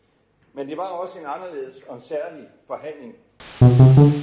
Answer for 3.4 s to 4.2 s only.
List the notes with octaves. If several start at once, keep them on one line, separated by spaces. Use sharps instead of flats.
B2
C3
D3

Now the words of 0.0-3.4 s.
Men det var også en anderledes og en særlig forhandling